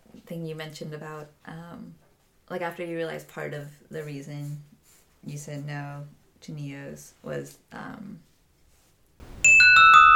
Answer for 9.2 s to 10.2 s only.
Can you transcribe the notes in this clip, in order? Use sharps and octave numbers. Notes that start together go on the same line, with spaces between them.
E7
F#6
E6
D#6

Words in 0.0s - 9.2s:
thing you mentioned about um, like after you realized part of the reason you said no to Neos was um,